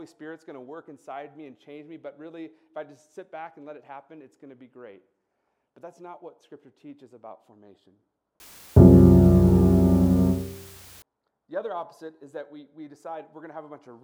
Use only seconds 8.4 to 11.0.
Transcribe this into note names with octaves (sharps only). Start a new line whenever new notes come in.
C2 F#2 F3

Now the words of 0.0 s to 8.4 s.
Spirit's going to work inside me and change me, but really, if I just sit back and let it happen, it's going to be great. But that's not what Scripture teaches about formation.